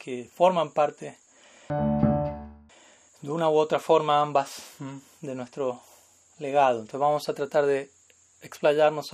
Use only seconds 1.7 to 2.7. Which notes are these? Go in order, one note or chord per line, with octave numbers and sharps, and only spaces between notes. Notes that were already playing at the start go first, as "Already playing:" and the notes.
Already playing: D3 F#5
D2
D3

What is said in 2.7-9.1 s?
de una u otra forma ambas de nuestro legado. Entonces vamos a tratar de explayarnos